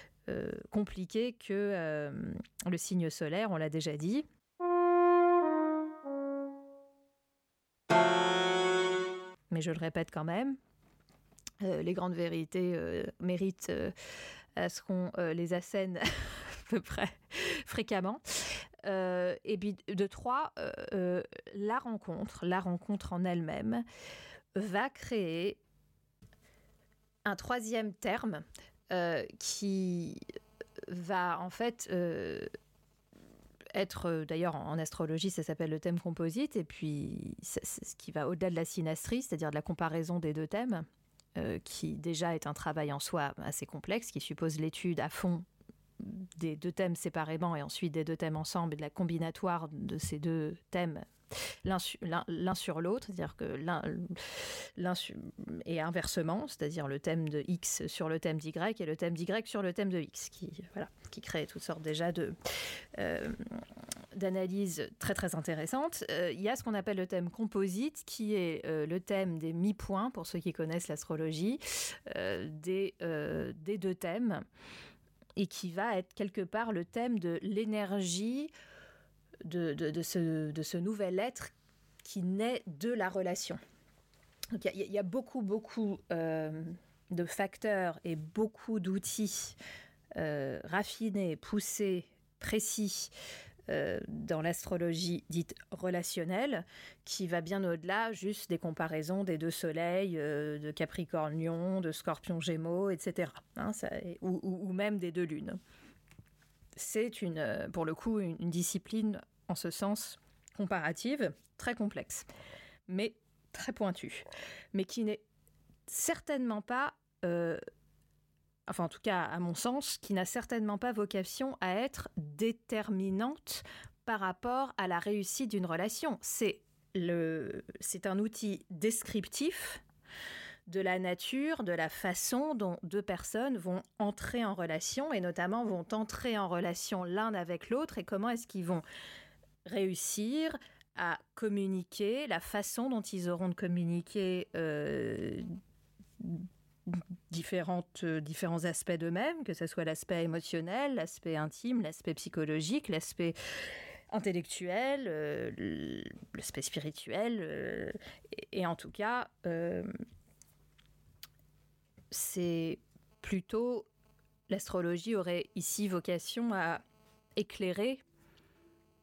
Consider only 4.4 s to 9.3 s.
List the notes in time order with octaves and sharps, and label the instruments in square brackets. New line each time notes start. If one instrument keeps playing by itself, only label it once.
[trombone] F4
D#4
C#4
[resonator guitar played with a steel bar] F3 A3 [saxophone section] F#3 F#4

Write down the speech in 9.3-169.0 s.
mais je le répète quand même. Euh, les grandes vérités euh, méritent euh, à ce qu'on les assène à peu près fréquemment. et puis de trois, la rencontre, la rencontre en elle-même va créer un troisième terme qui va en fait être, d'ailleurs en astrologie, ça s'appelle le thème composite, et puis ce qui va au-delà de la synastrie, c'est-à-dire de la comparaison des deux thèmes. Euh, qui déjà est un travail en soi assez complexe, qui suppose l'étude à fond des deux thèmes séparément et ensuite des deux thèmes ensemble et de la combinatoire de ces deux thèmes l'un sur l'autre, c'est-à-dire que l'un et inversement, c'est-à-dire le thème de X sur le thème d'Y et le thème d'Y sur le thème de X, qui, voilà, qui crée toutes sortes déjà de, euh, d'analyses très très intéressantes. Euh, il y a ce qu'on appelle le thème composite, qui est euh, le thème des mi-points, pour ceux qui connaissent l'astrologie, des, des deux thèmes, et qui va être quelque part le thème de l'énergie de, de, ce, de ce nouvel être qui naît de la relation. il y, a beaucoup, beaucoup euh, de facteurs et beaucoup d'outils euh, raffinés, poussés, précis euh, dans l'astrologie dite relationnelle, qui va bien au-delà juste des comparaisons des deux soleils, de Capricorne-Lion, de Scorpion-Gémeaux, etc. Hein, ou, même des deux lunes. C'est une, pour le coup, une discipline en ce sens comparative, très complexe, mais très pointue, mais qui n'est certainement pas, euh, enfin en tout cas à mon sens, qui n'a certainement pas vocation à être déterminante par rapport à la réussite d'une relation. C'est le, c'est un outil descriptif de la nature, de la façon dont deux personnes vont entrer en relation et notamment vont entrer en relation l'un avec l'autre et comment est-ce qu'ils vont réussir à communiquer, la façon dont ils auront de communiquer euh, différentes, euh, différents aspects d'eux-mêmes, que ce soit l'aspect émotionnel, l'aspect intime, l'aspect psychologique, l'aspect intellectuel, euh, l'aspect spirituel. et, en tout cas, c'est plutôt l'astrologie aurait ici vocation à éclairer